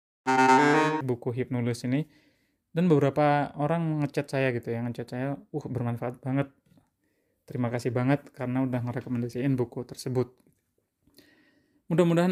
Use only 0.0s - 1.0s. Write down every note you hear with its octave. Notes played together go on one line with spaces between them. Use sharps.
C3
C3
C3
D3
D#3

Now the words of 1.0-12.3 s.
buku hipnolis ini. Dan beberapa orang ngechat saya gitu ya ngechat saya uh bermanfaat banget terima kasih banget karena udah ngerekomendasiin buku tersebut. Mudah-mudahan